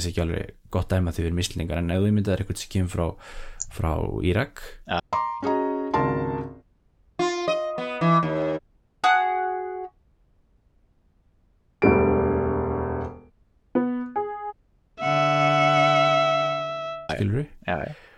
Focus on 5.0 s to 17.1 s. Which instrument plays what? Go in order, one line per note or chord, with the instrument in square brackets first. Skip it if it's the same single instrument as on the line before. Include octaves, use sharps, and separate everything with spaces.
[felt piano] A#5 C6 D6
C#4 F#4 G#4 D#5 A#5
G#1 C#2 F#4 A#4 A5 C6
[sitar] F4
D#5
B3
E3
D#2
[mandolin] F#4 G#4 D#6 F#6
[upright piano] E1 D2 G3 D7
[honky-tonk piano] B3
G#4
[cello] D3 F#5 [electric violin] E5